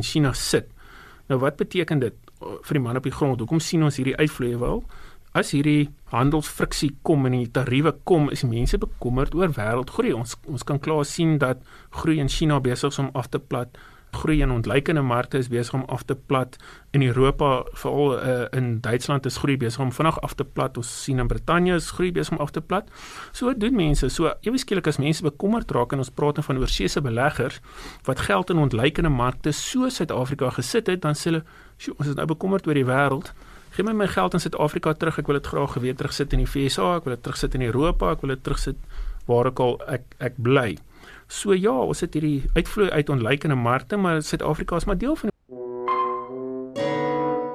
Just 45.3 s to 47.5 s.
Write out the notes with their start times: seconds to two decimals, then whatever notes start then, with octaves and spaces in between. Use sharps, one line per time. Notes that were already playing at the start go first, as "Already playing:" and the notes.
45.51 B2
45.88 C6
46.28 C3
46.76 D3 B3 D#4 C#5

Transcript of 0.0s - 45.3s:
China sit. Nou wat beteken dit uh, vir die man op die grond? Hoekom sien ons hierdie uitvloei wel? As hierdie handelsfriksie kom en die tariewe kom, is mense bekommerd oor wêreldgroei. Ons ons kan klaar sien dat groei in China besig is om af te plat groei in ontleikende markte is besig om af te plat. In Europa, veral uh, in Duitsland is groei besig om vinnig af te plat. Ons sien in Brittanje is groei besig om af te plat. So doen mense? So ewe skielik as mense bekommerd raak en ons praat van oorseese beleggers wat geld in ontleikende markte so Suid-Afrika gesit het, dan sê hulle, "Ons is nou bekommerd oor die wêreld." Geen my my geld in Suid-Afrika terug. Ek wil dit graag geweet terugsit in die VSA, ek wil dit terugsit in Europa, ek wil dit terugsit waar ek al ek ek bly. So ja, ons het hierdie uitvloei uit ontleikende markte, maar Suid-Afrika is maar deel van